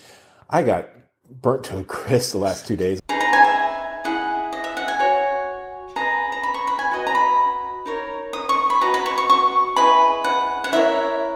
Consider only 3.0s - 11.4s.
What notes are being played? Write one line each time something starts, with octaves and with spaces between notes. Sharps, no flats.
D#4 G#4 B4 A#5
A#5
G#5
E5
E4 G#4 D#5 F#5
D#5
E5
F#5
G#5
F#4 C#5
G#4 B4 D#5 A#5
A#5
B5
C#6
B5
G#5
F#4 B4 D#5
A#5
B5
D#4 A#4 C#5
D#6
C#6
B5
F#4 B4 D#5 A#5
B5
C#6
C#6
C#6
E4 G#4 B4 D#5 B5
F#5
F#5
E4 A#4 C#5 E5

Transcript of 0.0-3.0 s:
I got burnt to a crisp the last two days.